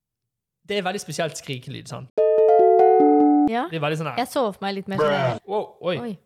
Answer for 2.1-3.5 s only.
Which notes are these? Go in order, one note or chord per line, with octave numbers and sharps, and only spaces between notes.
A4 D#5
A4
F5
F#4
A4 F#5
D4
D4